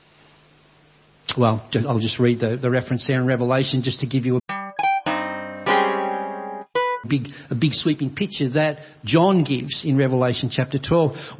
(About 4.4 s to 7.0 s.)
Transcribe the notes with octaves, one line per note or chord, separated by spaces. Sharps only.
G3
G5 G#5
G2 C4 D#4
G3 G#3 C4 C#4 G4 G#4
B4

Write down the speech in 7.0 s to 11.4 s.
big, a big sweeping picture that John gives in Revelation chapter 12.